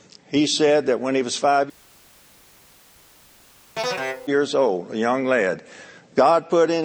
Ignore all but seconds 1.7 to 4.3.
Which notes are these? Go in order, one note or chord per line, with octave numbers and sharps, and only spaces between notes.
A3
B3
F#3
C3